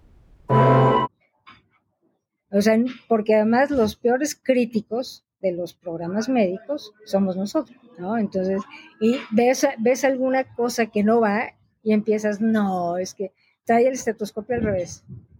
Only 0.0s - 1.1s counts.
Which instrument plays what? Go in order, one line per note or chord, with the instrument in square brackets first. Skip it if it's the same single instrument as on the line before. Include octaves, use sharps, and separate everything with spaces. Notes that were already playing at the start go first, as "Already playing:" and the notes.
[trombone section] B1 [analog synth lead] C3 [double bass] A3 C4 [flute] B5